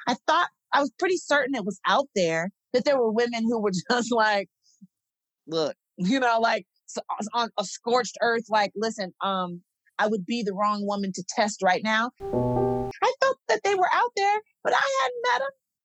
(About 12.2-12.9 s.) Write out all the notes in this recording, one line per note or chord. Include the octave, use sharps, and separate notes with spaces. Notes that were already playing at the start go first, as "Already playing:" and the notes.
Already playing: G4
B2
G4